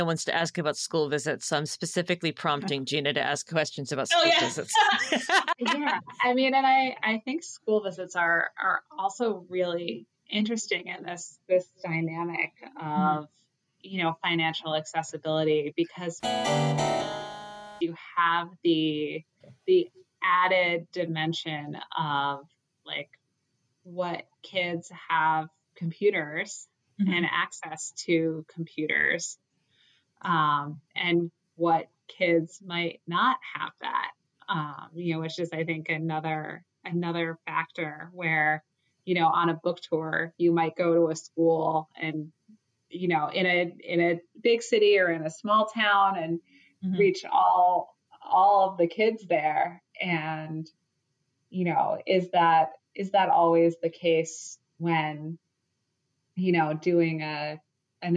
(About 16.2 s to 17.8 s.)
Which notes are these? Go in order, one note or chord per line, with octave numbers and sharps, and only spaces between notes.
A2 B3 F#5 G#5
D3 A#3 C#4 D4 G4 B4
A2 A3 C4 D#4 F#4
G#3